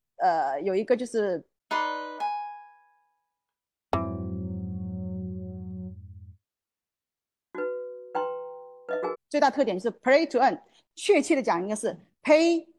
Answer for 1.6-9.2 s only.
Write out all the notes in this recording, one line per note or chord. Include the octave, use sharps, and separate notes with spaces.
D#4 B4 D5 C6
G#5
F2 G#2 E3 F#3 C4
F#4 B4
B4 G5 A#5 C6
B4 D#5 E5
F#4 G#4 A#4 G#5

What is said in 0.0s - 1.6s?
呃，有一个就是